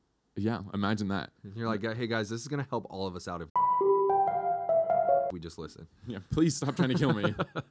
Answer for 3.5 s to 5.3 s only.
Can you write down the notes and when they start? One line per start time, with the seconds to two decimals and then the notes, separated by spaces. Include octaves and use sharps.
3.56 B5
3.81 G4
4.10 G5
4.28 F5
4.69 E5
4.90 F5
5.09 C#5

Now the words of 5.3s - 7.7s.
we just listen." Yeah, please stop trying to kill me.